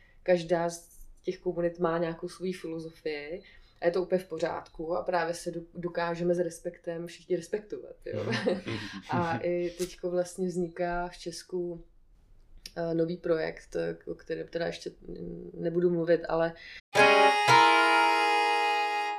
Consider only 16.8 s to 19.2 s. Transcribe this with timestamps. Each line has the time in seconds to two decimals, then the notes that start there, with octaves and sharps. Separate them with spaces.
16.95 G3 G#3 C#4 G#4 A#5
17.48 E4 F4 A#4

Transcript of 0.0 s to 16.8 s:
každá z těch komunit má nějakou svou filozofii a je to úplně v pořádku a právě se dokážeme s respektem všichni respektovat. Jo? A i teď vlastně vzniká v Česku Eh, nový projekt, eh, o kterém teda ještě nebudu mluvit, ale